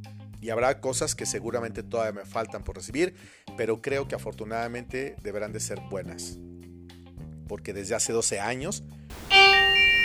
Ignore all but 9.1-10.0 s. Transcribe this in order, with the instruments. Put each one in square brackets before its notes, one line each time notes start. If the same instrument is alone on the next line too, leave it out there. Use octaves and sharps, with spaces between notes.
[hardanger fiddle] G4 [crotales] F7
[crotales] A#6
D7